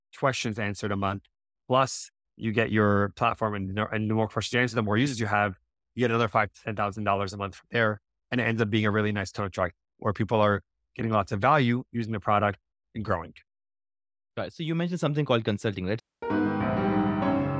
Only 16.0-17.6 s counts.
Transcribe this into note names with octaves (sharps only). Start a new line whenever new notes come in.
A#4
G#2 B3 B4
D#3
A#1
G3
G#2
D#3
F#2 C#4 C#5
C#3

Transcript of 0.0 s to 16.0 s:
questions answered a month. Plus you get your platform and, and the more questions you answer, the more users you have, you get another five to $10,000 a month from there. And it ends up being a really nice total track where people are getting lots of value using the product and growing. Right. So you mentioned something called consulting, right?